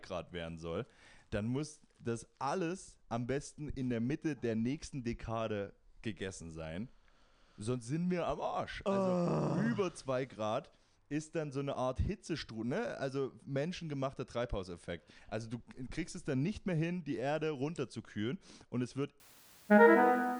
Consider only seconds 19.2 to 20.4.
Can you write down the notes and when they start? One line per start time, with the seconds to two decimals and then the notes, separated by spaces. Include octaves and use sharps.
19.70 G#3
19.79 A#4
19.87 E4
19.96 B3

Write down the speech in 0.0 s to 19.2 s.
Grad werden soll, dann muss das alles am besten in der Mitte der nächsten Dekade gegessen sein. Sonst sind wir am Arsch. Also über 2 Grad ist dann so eine Art Hitzestrudel, ne? also menschengemachter Treibhauseffekt. Also du kriegst es dann nicht mehr hin, die Erde runterzukühlen und es wird